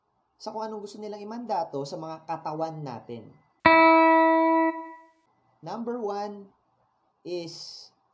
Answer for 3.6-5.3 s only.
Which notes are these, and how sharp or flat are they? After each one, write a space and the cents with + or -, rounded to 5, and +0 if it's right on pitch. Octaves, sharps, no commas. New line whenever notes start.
E4 -25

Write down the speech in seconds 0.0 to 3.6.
sa kung anong gusto nilang imandato sa mga katawan natin.